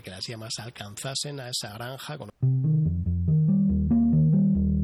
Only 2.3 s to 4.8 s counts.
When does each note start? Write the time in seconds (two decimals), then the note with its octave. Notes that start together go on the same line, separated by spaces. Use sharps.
2.43 C3
2.64 D#3
2.85 F2
3.06 F2
3.28 D#3
3.48 G3
3.69 D#2
3.91 A#3
4.13 D#3
4.33 G3
4.55 D#2